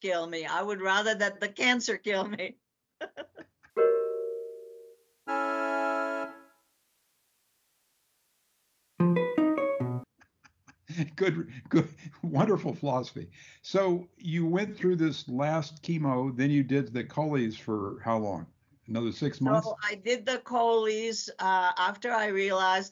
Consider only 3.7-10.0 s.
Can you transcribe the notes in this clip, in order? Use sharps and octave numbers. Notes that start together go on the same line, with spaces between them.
F#4 G4 A#4 B4 C#5 D#5
C#4 E4 A4 E5 G#5 F6
F3
B4
D#4
C#5
B2